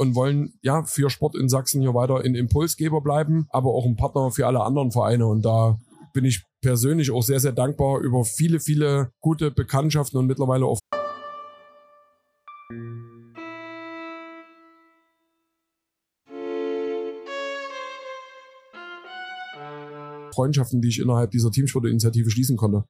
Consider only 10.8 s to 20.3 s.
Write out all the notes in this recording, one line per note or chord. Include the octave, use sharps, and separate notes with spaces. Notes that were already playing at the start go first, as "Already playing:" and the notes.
D5
D6
A#2
E4
C#4 F4 A4
C#5
C5
C5
F4
F#5
D3
D3